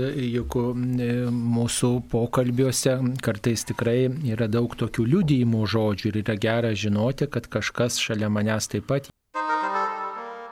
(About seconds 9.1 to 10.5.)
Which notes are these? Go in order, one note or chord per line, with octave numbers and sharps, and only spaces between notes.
D#4 C5
A#4
G3 C5
A4
G3
A#3